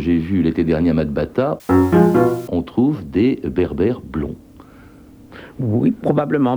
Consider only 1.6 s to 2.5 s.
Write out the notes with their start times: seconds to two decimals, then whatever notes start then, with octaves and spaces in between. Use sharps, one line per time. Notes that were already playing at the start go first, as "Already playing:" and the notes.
1.69 F#2
1.92 F3 G#3
2.14 B2 F4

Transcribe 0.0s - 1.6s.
j'ai vu l'été dernier à Madbata,